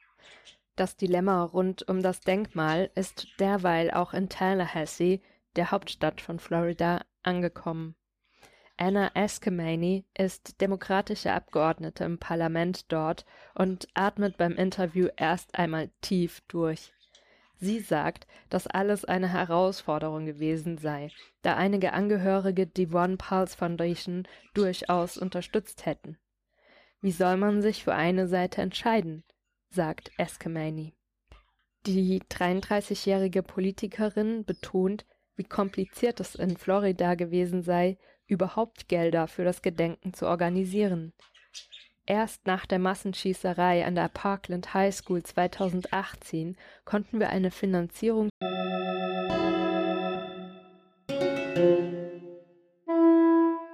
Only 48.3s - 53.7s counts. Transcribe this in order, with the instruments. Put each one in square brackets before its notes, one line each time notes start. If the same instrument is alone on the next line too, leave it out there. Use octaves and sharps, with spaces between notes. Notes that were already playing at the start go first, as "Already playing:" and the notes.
[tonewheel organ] F#3 E5 A6
[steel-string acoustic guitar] E4 G#4
[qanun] C#4
F#4
E5
F3
[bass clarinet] E4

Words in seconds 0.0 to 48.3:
Das Dilemma rund um das Denkmal ist derweil auch in Tallahassee, der Hauptstadt von Florida, angekommen. Anna Eskamani ist demokratische Abgeordnete im Parlament dort und atmet beim Interview erst einmal tief durch. Sie sagt, dass alles eine Herausforderung gewesen sei, da einige Angehörige die One Pulse Foundation durchaus unterstützt hätten. Wie soll man sich für eine Seite entscheiden? Sagt Eskamani. Die 33-jährige Politikerin betont, wie kompliziert es in Florida gewesen sei, überhaupt Gelder für das Gedenken zu organisieren. Erst nach der Massenschießerei an der Parkland High School 2018 konnten wir eine Finanzierung